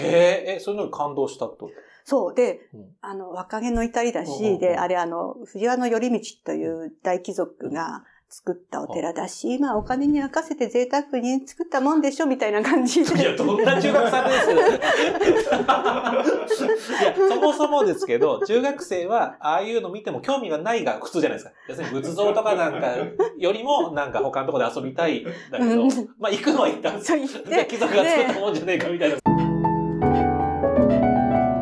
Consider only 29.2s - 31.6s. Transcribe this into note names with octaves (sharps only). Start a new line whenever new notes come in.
C#2 C#3 E3 A5
A5
E2 D3 F#5
G5
F#5
G5
C#5
C#2 B2 D5
E5
F#5
G5
E5
F#5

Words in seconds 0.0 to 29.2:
ね、へえ、え、そういうのに感動したと？そう。で、うんあの、若気の至りだうんうんうし、んで、あれあの、藤原頼道という大貴族が作ったお寺だし、まあお金に任せて贅沢に作ったもんでしょ、みたいな感じいや、で。どんな中学3年生だい や、そもそもですけど、中学生は、ああいうの見ても興味がないが普通じゃないですか。要するに仏像とかなんかよりも、なんか他のところで遊びたいんだけどうん、まあ行くのは行ったんですそう言って、で貴族が作ったもんじゃねえかみたいな。